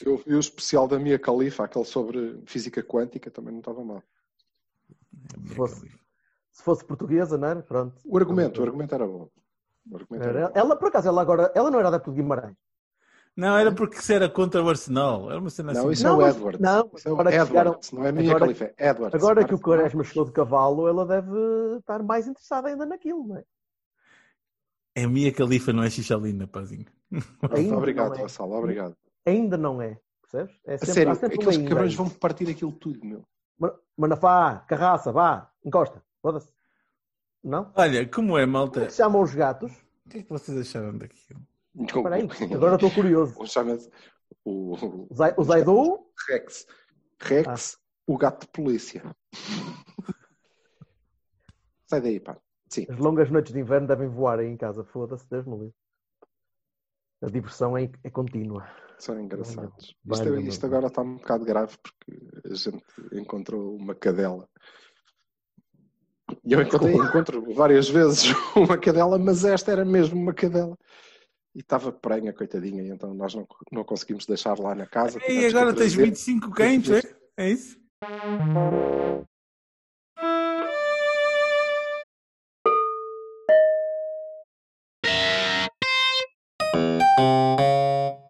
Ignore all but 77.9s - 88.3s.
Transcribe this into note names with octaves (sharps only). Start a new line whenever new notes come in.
G#3
D#3
F3
C#2 F3
E4
D5
A4
D#5
A#4 E5
C5
D#5
E2
G5
C3
C#3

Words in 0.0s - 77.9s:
Eu vi o especial da Mia Khalifa, aquele sobre física quântica, também não estava mal. É Se fosse, se fosse portuguesa, não era? Pronto. O argumento, o argumento era bom. O argumento era Era- bom. Ela, por acaso, ela agora, ela não era adepto de Guimarães. Não, era porque se era contra o Arsenal. Era uma cena Não, assim. isso Não, é o Edwards. não, Isso é o que Edwards, não é Mia agora- Khalifa, é Edwards. Agora que o Quaresma chegou de cavalo, ela deve estar mais interessada ainda naquilo, não é? É a minha califa, não é xixalina, pazinho. Ainda Obrigado, é. Vassal, obrigado. Ainda não é, percebes? É A sempre, sério, há sempre aqueles ainda cabrões vão partir aquilo tudo, meu. Ma- Manafá, carraça, vá, encosta, foda-se. Não? Olha, como é, Como é malta? que se chamam os gatos? O que é que vocês acharam daquilo? Agora estou curioso. O chama-se o, O O Zaidu, Rex. Rex, Ah. o gato de polícia. Sai daí, pá. Sim. as longas noites de inverno devem voar aí em casa, foda-se, Deus me livre. A diversão é, é contínua. São engraçados. Vai, Isto, vai, isto vai. agora está um bocado grave porque a gente encontrou uma cadela. E eu encontrei, encontro várias vezes uma cadela, mas esta era mesmo uma cadela. E estava prenha, coitadinha, e então nós não, não conseguimos deixar lá na casa. E agora tens trazer. 25 cães, é? É isso?